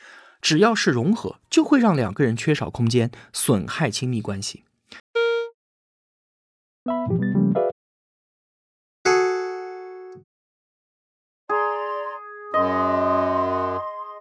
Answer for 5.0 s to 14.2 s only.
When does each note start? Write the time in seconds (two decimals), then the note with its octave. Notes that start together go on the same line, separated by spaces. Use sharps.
5.16 A#4
6.86 B3 E5 B5
7.06 G2 A#2 E3 F3 G4
7.19 B2 G3 B3 A6
7.34 C#3 F3 G3 A3 A#3 C#4
7.55 F#4 G#4 B4 D5 E5 F5
9.05 F#4 G#4 A4
11.49 G#4 D5 A#5 C6
12.54 F#2 D#5 C6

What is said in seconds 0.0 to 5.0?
只要是融合，就会让两个人缺少空间，损害亲密关系。